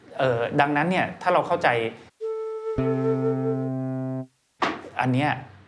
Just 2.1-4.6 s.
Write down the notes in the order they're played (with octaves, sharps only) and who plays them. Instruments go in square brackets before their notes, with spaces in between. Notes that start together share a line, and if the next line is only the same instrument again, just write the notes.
[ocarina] A4
[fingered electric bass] C3